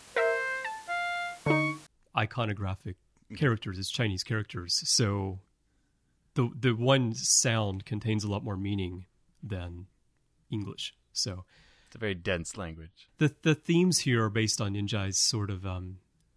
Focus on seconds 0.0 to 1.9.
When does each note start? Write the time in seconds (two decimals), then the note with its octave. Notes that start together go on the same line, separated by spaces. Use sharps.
0.16 A#4 C5 E5
0.65 A5
0.89 F5
1.46 D3 D#4 C#6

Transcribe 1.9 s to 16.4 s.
iconographic characters. It's Chinese characters, so the the one sound contains a lot more meaning than English. So It's a very dense language. the the themes here are based on ninjas, sort of, um,